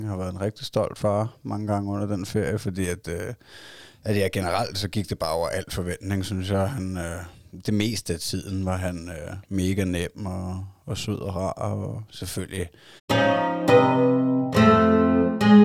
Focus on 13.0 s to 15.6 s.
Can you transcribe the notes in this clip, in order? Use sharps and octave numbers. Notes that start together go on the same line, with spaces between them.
F3 C#4 D#4
C3 B4 D#5
F2 F3 A3
G#3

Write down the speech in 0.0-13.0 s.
Jeg har været en rigtig stolt far mange gange under den ferie, fordi at, øh, at jeg generelt, så gik det bare over alt forventning, synes jeg. Han, øh, det meste af tiden var han mega nem og, og sød og rar, og selvfølgelig